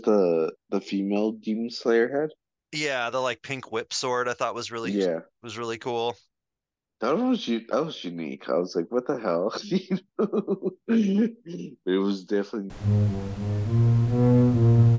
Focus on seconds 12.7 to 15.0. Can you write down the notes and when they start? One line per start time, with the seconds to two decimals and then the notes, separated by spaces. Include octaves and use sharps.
12.83 G#2
13.11 G2
13.40 G#2
13.69 A#2
14.13 B2
14.57 A#2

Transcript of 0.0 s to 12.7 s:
the the female Demon Slayer had? Yeah, the like pink whip sword I thought was really Yeah. was really cool. That was that was unique. I was like, what the hell? You know? It was definitely